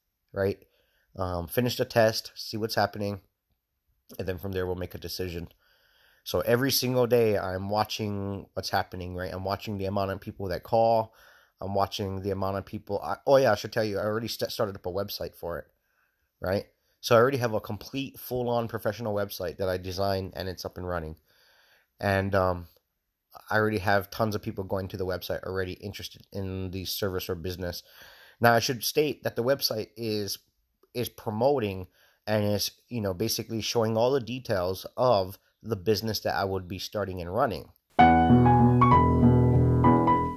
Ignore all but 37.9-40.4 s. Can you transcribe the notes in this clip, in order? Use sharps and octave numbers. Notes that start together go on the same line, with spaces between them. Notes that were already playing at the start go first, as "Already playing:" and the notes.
E2 F#5
B2
G#5
B2
C#6
E1 B5
B2
E1
E2 B5
B5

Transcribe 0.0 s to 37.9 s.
right? Um, finish the test, see what's happening, and then from there we'll make a decision. So every single day I'm watching what's happening, right? I'm watching the amount of people that call. I'm watching the amount of people. I, oh yeah, I should tell you, I already st- started up a website for it, right? So I already have a complete, full-on professional website that I designed, and it's up and running. And um, I already have tons of people going to the website already interested in the service or business. Now I should state that the website is is promoting and is you know basically showing all the details of the business that I would be starting and running,